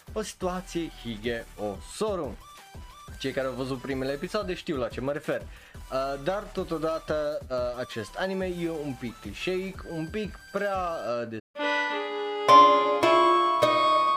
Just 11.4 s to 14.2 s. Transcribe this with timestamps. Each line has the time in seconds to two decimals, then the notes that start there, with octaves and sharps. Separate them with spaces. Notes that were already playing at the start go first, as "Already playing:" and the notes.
11.57 D4 B4
11.94 G#4
12.48 C#4 D4 F4
13.03 E4 F4 C#6
13.62 D#4 D#5 C#6 D#6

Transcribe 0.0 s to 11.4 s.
o situație Hige o Soru. Cei care au văzut primele episoade știu la ce mă refer. Uh, dar totodată uh, acest anime e un pic clișeic, un pic prea uh, de